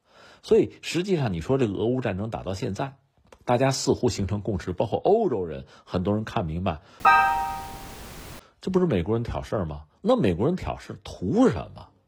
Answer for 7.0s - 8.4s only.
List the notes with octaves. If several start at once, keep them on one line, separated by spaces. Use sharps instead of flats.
G5 A#5 D#6 E6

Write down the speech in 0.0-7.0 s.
所以实际上，你说这个俄乌战争打到现在，大家似乎形成共识，包括欧洲人，很多人看明白，